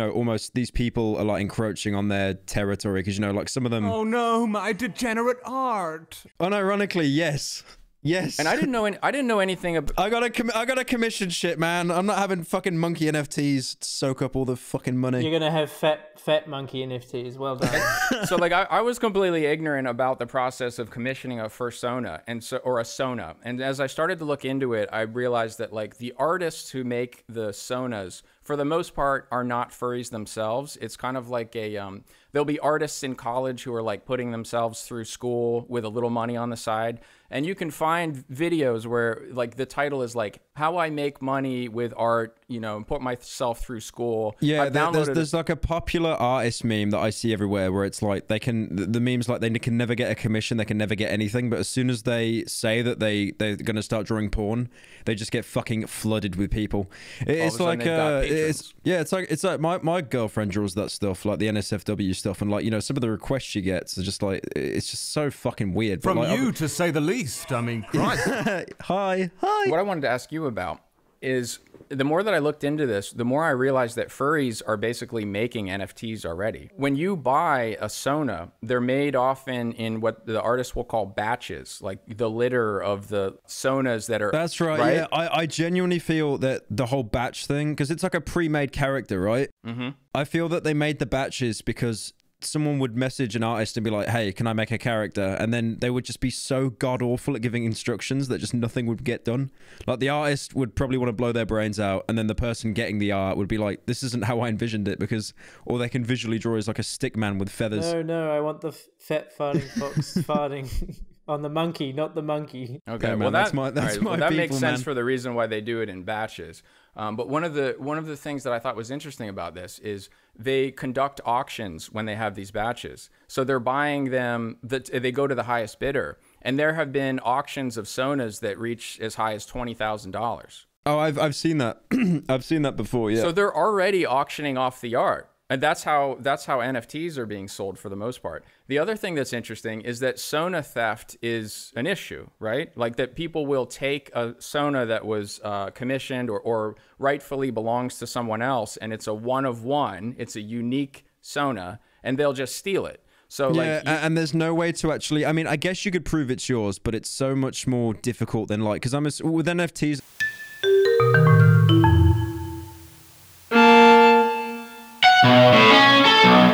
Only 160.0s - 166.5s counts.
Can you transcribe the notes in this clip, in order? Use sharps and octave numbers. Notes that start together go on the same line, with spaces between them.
A6
G4
A#4
B2
D#3
A2
F6
E4
F2
A#3 A5
F#5
B2
A2
C#4
A4
B1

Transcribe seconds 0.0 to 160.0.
know almost these people are like encroaching on their territory because you know like some of them. Oh no, my degenerate art. Unironically, yes. Yes. and i didn't know any, i didn't know anything about I got a com- I got a commission shit, man. I'm not having fucking monkey NFTs soak up all the fucking money. You're gonna have fat fat monkey NFTs. Well done. so like I, I was completely ignorant about the process of commissioning a fursona and so or a sona and as i started to look into it i realized that like the artists who make the sonas for the most part are not furries themselves it's kind of like a um, there'll be artists in college who are like putting themselves through school with a little money on the side and you can find videos where like the title is like how i make money with art you know and put myself through school Yeah, I've there- there's, there's like a popular artist meme that I see everywhere where it's like they can the- the memes like they can never get a commission, they can never get anything, but as soon as they say that they they're gonna start drawing porn, they just get fucking flooded with people. It- All of a it's like they've got uh, it's yeah, it's like it's like my my girlfriend draws that stuff like the NSFW stuff, and like you know some of the requests she gets are just like it's just so fucking weird. But, From like, you, to say the least. I mean, Christ. hi, hi. What I wanted to ask you about is the more that I looked into this, the more I realized that furries are basically making NFTs already. When you buy a Sona, they're made often in what the artists will call batches, like the litter of the Sonas that are. That's right. Yeah, I, I genuinely feel that the whole batch thing, because it's like a pre-made character, right? Mm -hmm. I feel that they made the batches because someone would message an artist and be like, "Hey, can I make a character?" And then they would just be so god awful at giving instructions that just nothing would get done. Like the artist would probably want to blow their brains out, and then the person getting the art would be like, "This isn't how I envisioned it," because all they can visually draw is like a stick man with feathers. no, no, I want the fat farting fox farting on the monkey, not the monkey. Okay, Yeah, man, well that, that's my- that's all well, my that makes people, sense man. for the reason why they do it in batches. Um, but one of the one of the things that I thought was interesting about this is they conduct auctions when they have these batches. So they're buying them. That they go to the highest bidder, and there have been auctions of sonas that reach as high as twenty thousand dollars. Oh, I've I've seen that. I've seen that before. Yeah. So they're already auctioning off the art. And that's how that's how NFTs are being sold for the most part. The other thing that's interesting is that Sona theft is an issue, right? Like that people will take a Sona that was uh, commissioned or, or rightfully belongs to someone else, and it's a one of one. It's a unique Sona, and they'll just steal it. So yeah, like, a- and there's no way to actually. I mean, I guess you could prove it's yours, but it's so much more difficult than like because I'm ass- with NFTs